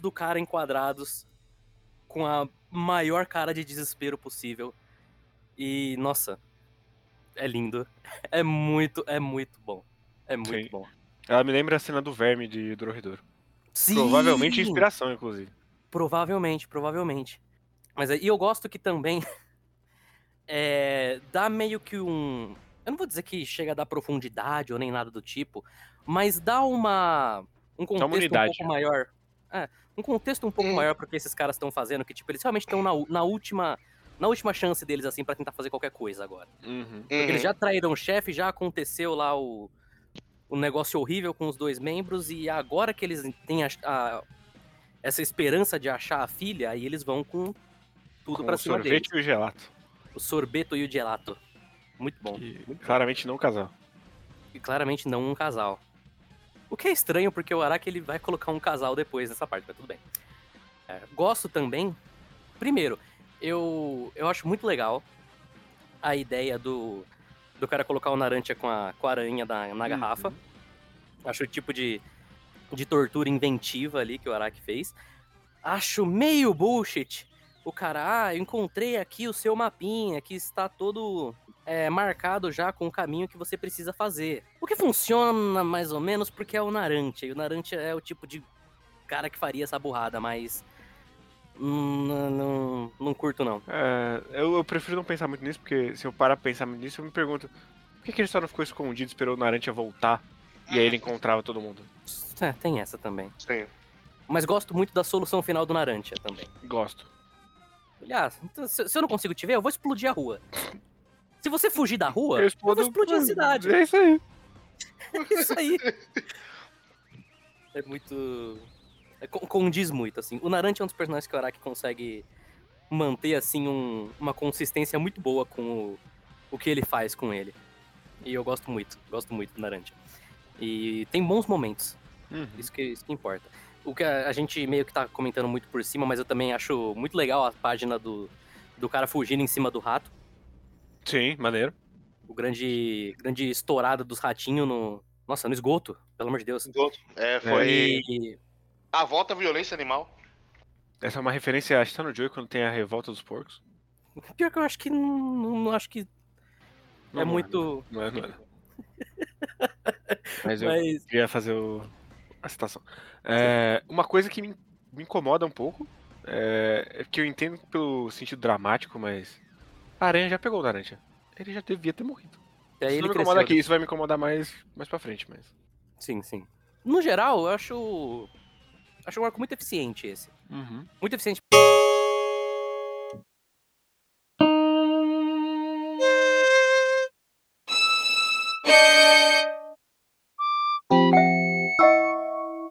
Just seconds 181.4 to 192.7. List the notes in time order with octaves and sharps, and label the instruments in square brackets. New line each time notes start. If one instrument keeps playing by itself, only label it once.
[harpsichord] G#4 C#5 D#5
[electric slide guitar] D#4
[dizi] C5
[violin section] E6
D4 D#5 G6 C#7
[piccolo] D6
[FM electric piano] F3 C4 G4 [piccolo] B5
[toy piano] E5 F#5 [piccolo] C#7
[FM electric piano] E4 C#6 [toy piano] D#5 F#5 E6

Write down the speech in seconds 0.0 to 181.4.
do cara enquadrados com a maior cara de desespero possível. E, nossa, é lindo. É muito, é muito bom. É muito Sim. bom. Ela me lembra a cena do verme de Dorohedoro. Sim! Provavelmente inspiração, inclusive. Provavelmente, provavelmente. Mas aí eu gosto que também é, dá meio que um. Eu não vou dizer que chega a dar profundidade ou nem nada do tipo, mas dá uma. Um contexto um unidade. pouco maior. É, um contexto um pouco Hum. maior pro que esses caras estão fazendo, que tipo, eles realmente estão na, na última. Na última chance deles, assim, pra tentar fazer qualquer coisa agora. Uhum. Porque eles já traíram o chefe, já aconteceu lá o, o negócio horrível com os dois membros, e agora que eles têm a- a- essa esperança de achar a filha, aí eles vão com tudo o cima deles. sorvete e o gelato. O sorbeto e o gelato. Muito bom. E Muito claramente não casal. E claramente não um casal. O que é estranho, porque o Araki ele vai colocar um casal depois nessa parte, mas tudo bem. É, gosto também. Primeiro, eu, eu acho muito legal a ideia do, do cara colocar o Narantia com a, com a aranha na, na garrafa. Acho o tipo de, de tortura inventiva ali que o Araki fez. Acho meio bullshit. O cara, ah, eu encontrei aqui o seu mapinha, que está todo é, marcado já com o caminho que você precisa fazer. O que funciona mais ou menos porque é o Narantia. E o Narantia é o tipo de cara que faria essa burrada, mas. Hum, Não, não, não curto, não. É, eu, eu prefiro não pensar muito nisso, porque se eu parar pra pensar muito nisso, eu me pergunto por que, que ele só não ficou escondido e esperou o Narantia voltar e aí ele encontrava todo mundo? É, tem essa também. Sim. Mas gosto muito da solução final do Narantia também. Gosto. Aliás, então, se se eu não consigo te ver, eu vou explodir a rua. Se você fugir da rua, Eu eu, explodo- vou explodir a cidade. É isso aí. É isso aí. É muito. É, con- condiz muito, assim. O Narantia é um dos personagens que o Araki consegue manter, assim, um- uma consistência muito boa com o, o que ele faz com ele. E eu gosto muito, gosto muito do Narantia. E tem bons momentos. Uhum. Isso que, isso que importa. O que a, a gente meio que tá comentando muito por cima, mas eu também acho muito legal a página do, do cara fugindo em cima do rato. Sim, maneiro. O grande, grande estourada dos ratinhos no. Nossa, no esgoto, pelo amor de Deus. É, foi E, a volta à violência animal. Essa é uma referência, acho que tá no Joey quando tem a revolta dos porcos. pior que eu acho que não, não acho que Não, é não muito. Não é, não é. Mas eu Mas. queria fazer o- a citação. É, uma coisa que me, me incomoda um pouco é, é que eu entendo pelo sentido dramático, mas. A aranha já pegou o Narantia. Ele já devia ter morrido. E aí Isso ele não me cresceu. incomoda aqui, isso vai me incomodar mais, mais pra frente, mas. Sim, sim. No geral, eu acho. Acho um arco muito eficiente esse. Uhum. Muito eficiente